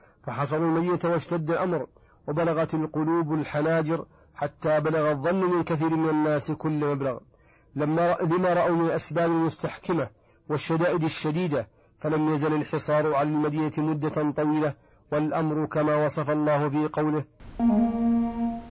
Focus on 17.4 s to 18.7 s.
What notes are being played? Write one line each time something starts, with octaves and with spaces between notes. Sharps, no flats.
A#3
G#3
A#3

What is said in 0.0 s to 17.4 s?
فحصروا الميت واشتد الأمر وبلغت القلوب الحناجر حتى بلغ الظن من كثير من الناس كل مبلغ. لما لما رأوا من الأسباب المستحكمة والشدائد الشديدة فلم يزل الحصار على المدينة مدة طويلة والأمر كما وصف الله في قوله